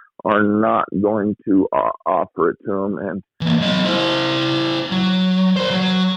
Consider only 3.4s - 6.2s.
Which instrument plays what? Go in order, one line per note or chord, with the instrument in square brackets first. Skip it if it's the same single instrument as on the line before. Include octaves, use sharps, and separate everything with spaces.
[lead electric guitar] E3 A#3
F#3 D#5
E4 C5
F#3
A#4 C5
F#3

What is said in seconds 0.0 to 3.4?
are not going to uh, offer it to him, and